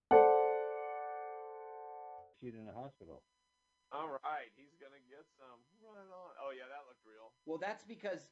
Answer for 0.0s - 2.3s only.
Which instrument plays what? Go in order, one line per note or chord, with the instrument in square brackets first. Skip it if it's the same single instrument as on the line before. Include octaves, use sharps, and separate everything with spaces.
[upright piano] A4 C5 D5 F#5